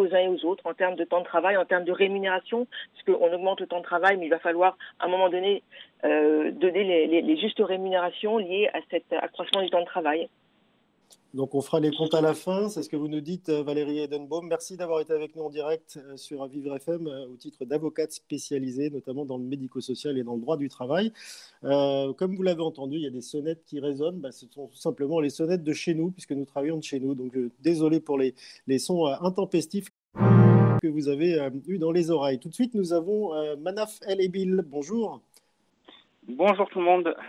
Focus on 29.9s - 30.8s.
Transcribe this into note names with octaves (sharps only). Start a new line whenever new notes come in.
A#2 D#3 F3 G3 G#3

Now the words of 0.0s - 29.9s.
aux uns et aux autres en termes de temps de travail, en termes de rémunération, parce qu'on augmente le temps de travail, mais il va falloir à un moment donné donner les, les, les justes rémunérations liées à cet accroissement du temps de travail. Donc on fera les comptes à la fin, c'est ce que vous nous dites euh, Valérie Edenbaum. Merci d'avoir été avec nous en direct euh, sur Vivre FM euh, au titre d'avocate spécialisée, notamment dans le médico-social et dans le droit du travail. comme vous l'avez entendu, il y a des sonnettes qui résonnent. Bah, ce sont tout simplement les sonnettes de chez nous, puisque nous travaillons de chez nous. Donc désolé pour les, les sons intempestifs